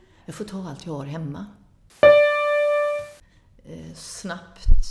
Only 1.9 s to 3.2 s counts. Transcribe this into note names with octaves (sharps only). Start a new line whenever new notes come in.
D5